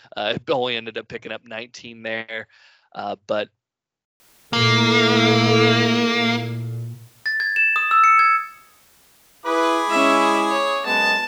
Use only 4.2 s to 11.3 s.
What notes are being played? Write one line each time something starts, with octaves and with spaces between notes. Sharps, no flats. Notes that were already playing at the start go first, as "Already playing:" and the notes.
A#2 A3 A#3 E4 A4
A6
G#6
E7
D#6
E6
C#7
G#6
E4 G#4 B4 B5 D6
G#3 C#4 E4 E5
C#5
F#2 G#3 B3 A5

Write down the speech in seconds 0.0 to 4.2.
Uh, only ended up picking up 19 there, uh, but